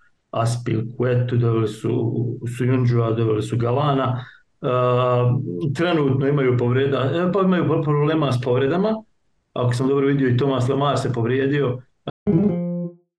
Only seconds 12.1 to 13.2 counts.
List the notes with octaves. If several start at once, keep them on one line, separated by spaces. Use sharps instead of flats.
G#3
E3
G3
G#3
F3